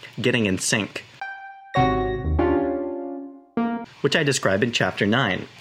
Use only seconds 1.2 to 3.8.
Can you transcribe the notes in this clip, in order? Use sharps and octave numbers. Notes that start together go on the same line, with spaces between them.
G5
G#1 C3 F#4 C#5 A#6
D#2
C#4 D4 F4 G4
A#3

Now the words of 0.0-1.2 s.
getting in sync,